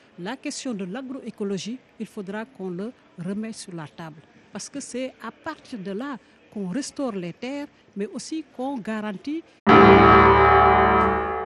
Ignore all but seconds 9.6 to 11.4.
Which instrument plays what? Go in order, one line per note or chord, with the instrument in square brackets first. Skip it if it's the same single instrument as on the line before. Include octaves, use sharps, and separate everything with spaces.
[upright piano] A1 D2 G2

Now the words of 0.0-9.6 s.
la question de l'agroécologie, il faudra qu'on le remette sur la table. Parce que c'est à partir de là qu'on restaure les terres, mais aussi qu'on garantit